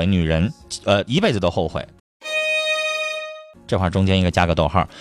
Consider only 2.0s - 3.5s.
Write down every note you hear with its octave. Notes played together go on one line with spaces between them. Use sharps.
D#5 D#6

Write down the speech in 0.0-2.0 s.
女人，呃，一辈子都后悔。